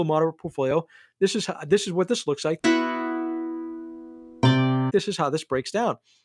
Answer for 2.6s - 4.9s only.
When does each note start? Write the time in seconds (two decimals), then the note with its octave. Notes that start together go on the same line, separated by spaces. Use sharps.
2.64 B3 E4 F#4
4.43 C3 D5 G5